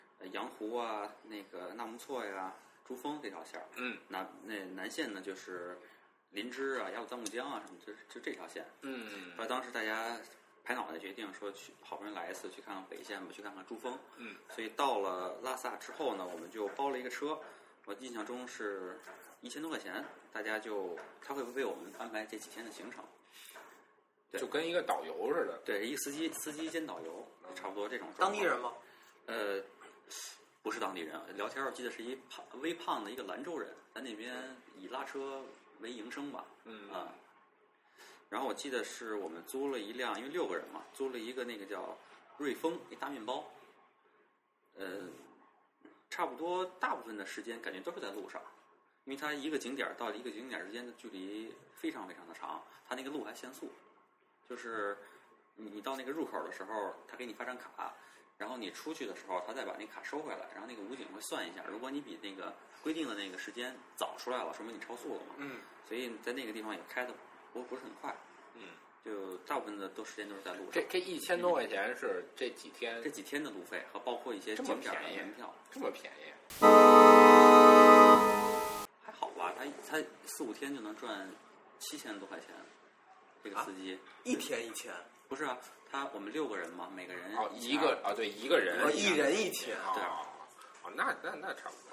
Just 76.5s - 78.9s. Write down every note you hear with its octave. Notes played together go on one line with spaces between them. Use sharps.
G#3 B3 D#4 A4 B5 D#6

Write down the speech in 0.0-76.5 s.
呃羊湖啊，那个纳木错呀，珠峰这条线儿，嗯南那南线呢就是林芝啊、雅鲁藏布江啊什么，就就这条线。嗯后来当时大家拍脑袋决定说去，好不容易来一次，去看看北线吧，去看看珠峰。嗯，所以到了拉萨之后呢，我们就包了一个车，我印象中是一千多块钱，大家就他会为我们安排这几天的行程。对就跟一个导游似的。对，一个司机，司机兼导游，差不多这种状况。当地人吗？呃，不是当地人，聊天我记得是一胖微胖的一个兰州人，在那边以拉车为营生吧。嗯啊。然后我记得是我们租了一辆，因为六个人嘛，租了一个那个叫瑞风一大面包。呃，差不多大部分的时间感觉都是在路上，因为它一个景点到一个景点之间的距离非常非常的长，它那个路还限速，就是你你到那个入口的时候，他给你发张卡，然后你出去的时候，他再把那卡收回来，然后那个武警会算一下，如果你比那个规定的那个时间早出来了，说明你超速了嘛。嗯，所以在那个地方也开的不不是很快，嗯，就大部分的都时间都是在路上。这这一千多块钱是这几天这几天的路费和包括一些景点的门票，这么便宜？